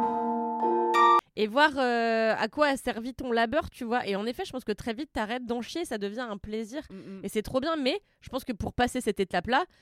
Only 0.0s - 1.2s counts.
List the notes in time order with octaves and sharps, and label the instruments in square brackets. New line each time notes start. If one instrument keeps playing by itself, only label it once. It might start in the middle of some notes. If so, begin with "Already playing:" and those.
Already playing: [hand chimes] A#3 D#4 A#4 F5 A5
F4 A#4 F5 A5
[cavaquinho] A#5 D6